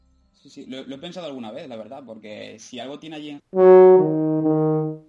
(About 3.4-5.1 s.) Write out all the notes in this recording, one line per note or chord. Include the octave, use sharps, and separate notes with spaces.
F#3
D#3
D#3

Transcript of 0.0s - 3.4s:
Sí, sí, lo, he pensado alguna vez, la verdad, porque si algo tiene allí en